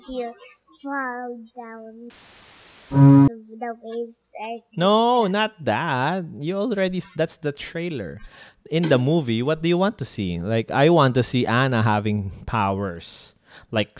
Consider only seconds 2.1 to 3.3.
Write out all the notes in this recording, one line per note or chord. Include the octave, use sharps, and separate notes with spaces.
C#3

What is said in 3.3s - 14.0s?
the, the waves. No, not that. You already that's the trailer. In the movie, what do you want to see? Like I want to see Anna having powers, like